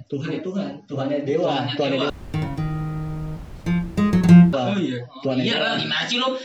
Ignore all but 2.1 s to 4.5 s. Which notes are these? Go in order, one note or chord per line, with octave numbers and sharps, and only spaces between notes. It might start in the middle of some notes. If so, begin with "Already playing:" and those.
D#3
C#3
D#3
F3
G#3
F#3
F#3
F3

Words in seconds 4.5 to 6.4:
dewa. Oh iya. Tuhannya iya dewa. lah gimana sih lu?